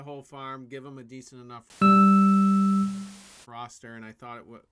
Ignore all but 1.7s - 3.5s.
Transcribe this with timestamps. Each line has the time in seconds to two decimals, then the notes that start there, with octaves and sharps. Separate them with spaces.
1.81 G3 E6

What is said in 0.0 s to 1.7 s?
whole farm, give them a decent enough